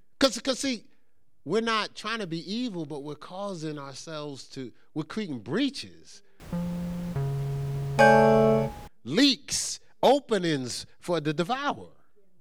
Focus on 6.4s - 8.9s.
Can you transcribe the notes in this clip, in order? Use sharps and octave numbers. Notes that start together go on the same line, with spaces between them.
F3
C#3
A3 D4 C#5 G#5 G6